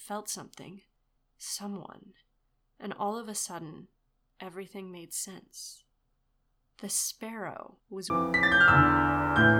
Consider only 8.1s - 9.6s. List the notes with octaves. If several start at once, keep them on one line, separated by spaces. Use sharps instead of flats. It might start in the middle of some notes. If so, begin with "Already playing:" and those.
Already playing: F2 E3 D6
B6
A6
G6
F6
E2 D3 E6
A2 E3 G6